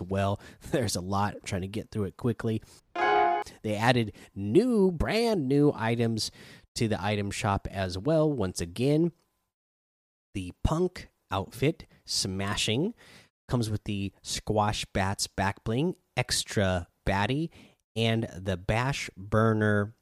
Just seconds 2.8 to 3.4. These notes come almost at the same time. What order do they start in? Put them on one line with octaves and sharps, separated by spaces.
F4 G#4 F#5